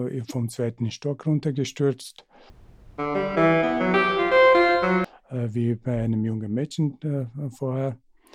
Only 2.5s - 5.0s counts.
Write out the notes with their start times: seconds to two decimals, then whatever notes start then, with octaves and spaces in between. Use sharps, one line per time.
2.98 D3
3.15 G3
3.37 E3
3.63 B3
3.80 F#3
3.94 G4
4.18 F4
4.31 C5
4.55 F4
4.82 F#3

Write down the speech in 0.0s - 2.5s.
vom zweiten Stock runtergestürzt,